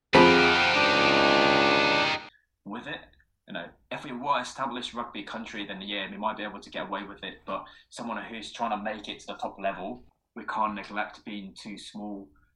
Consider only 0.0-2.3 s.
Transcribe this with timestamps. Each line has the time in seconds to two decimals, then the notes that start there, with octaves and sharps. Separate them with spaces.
0.14 F2 F3 D#4 G4 G#4 F5 F#5 B5
0.74 C#2 D4